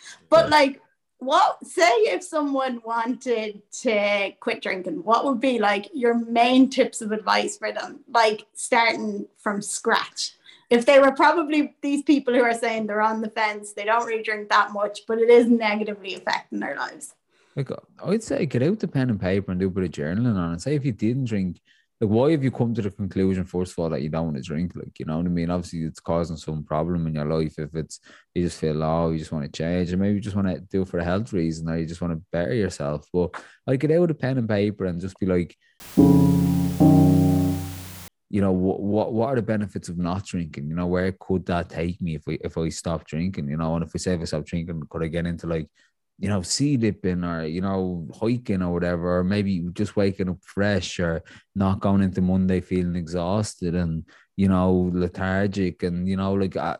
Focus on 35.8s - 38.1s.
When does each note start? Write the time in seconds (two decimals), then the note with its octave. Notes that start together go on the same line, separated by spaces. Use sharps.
35.97 F2 C#3
36.80 F#2 D#3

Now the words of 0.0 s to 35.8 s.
But like what say if someone wanted to quit drinking what would be like your main tips of advice for them like starting from scratch if they were probably these people who are saying they're on the fence, they don't really drink that much, but it is negatively affecting their lives. Like I'd say, get out the pen and paper and do a bit of journaling on it. Say if you didn't drink, like why have you come to the conclusion first of all that you don't want to drink? Like you know what I mean? Obviously, it's causing some problem in your life. If it's you just feel low, you just want to change, or maybe you just want to do it for a health reason, or you just want to better yourself. But I get out a pen and paper and just be like,